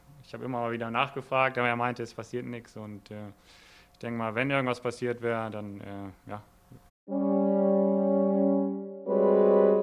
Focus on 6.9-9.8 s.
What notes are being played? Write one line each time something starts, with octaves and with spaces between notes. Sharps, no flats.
G3 C#4
G3 G#3 C4 F#4 B4 C#5